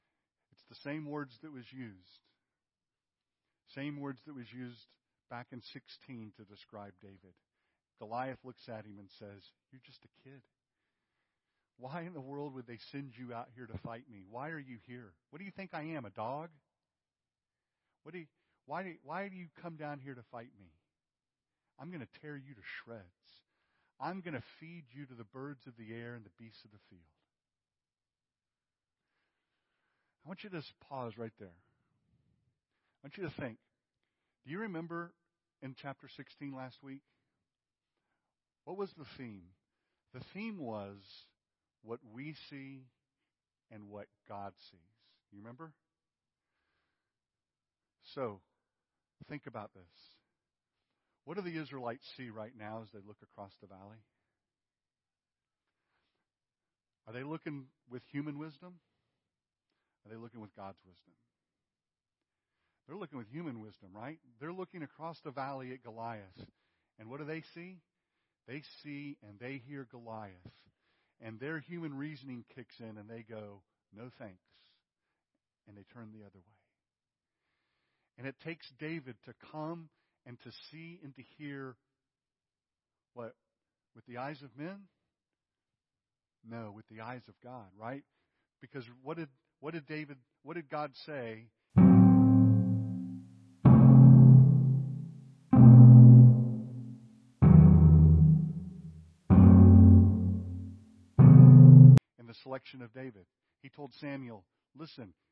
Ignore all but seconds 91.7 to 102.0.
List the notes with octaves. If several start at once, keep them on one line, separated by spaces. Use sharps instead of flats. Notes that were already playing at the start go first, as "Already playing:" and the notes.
A2 F#3 C4
C3 E3 A3 C4
B2 A3 C4
E2 D#3 F#3
F#2 F#3 A3 C4
C3 D#3 F#3 B3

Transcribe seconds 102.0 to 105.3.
in the selection of David? He told Samuel, "Listen,